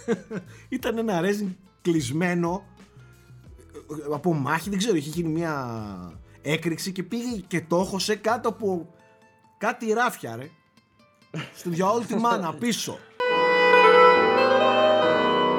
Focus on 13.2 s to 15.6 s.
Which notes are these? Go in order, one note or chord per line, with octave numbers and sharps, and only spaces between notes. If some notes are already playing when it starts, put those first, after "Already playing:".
Already playing: B4
F#2 E3 A3 D#4
B4
A4
B4
A2 G3 B3
C5
C5
D#5
E2 D#3 F#3 B4